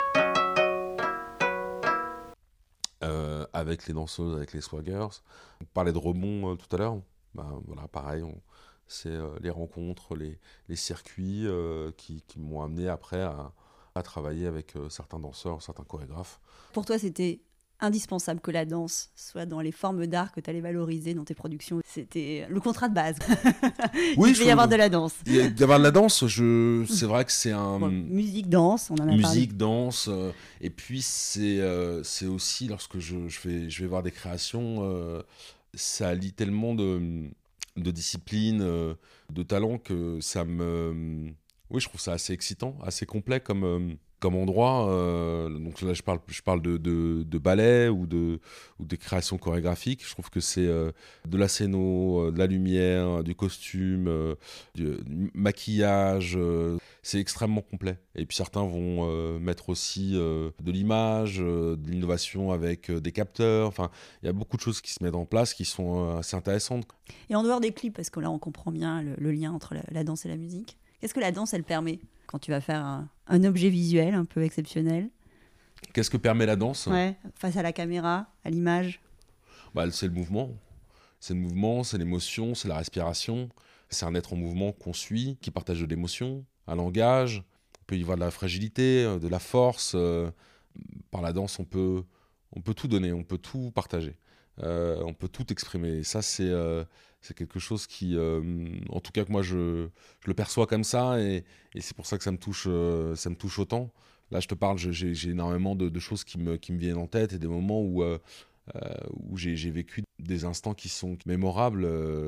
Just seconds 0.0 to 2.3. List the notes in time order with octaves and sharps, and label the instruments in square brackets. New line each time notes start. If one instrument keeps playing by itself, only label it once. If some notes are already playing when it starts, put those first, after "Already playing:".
Already playing: [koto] C#5
F#3 C#4 D#5
E5
F#3 D#5
A#3 E4
F#3 B4
A#3 E4